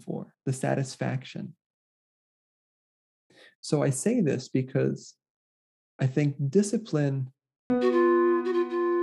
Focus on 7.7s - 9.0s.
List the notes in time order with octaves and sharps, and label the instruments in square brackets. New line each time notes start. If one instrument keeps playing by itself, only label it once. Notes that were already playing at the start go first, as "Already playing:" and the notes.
Already playing: [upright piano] B3
[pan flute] F#4
F4
F#4
F4
F4